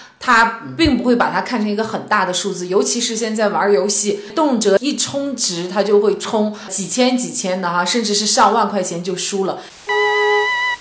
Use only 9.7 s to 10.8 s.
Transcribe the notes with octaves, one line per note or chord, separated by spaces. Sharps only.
G#4 B5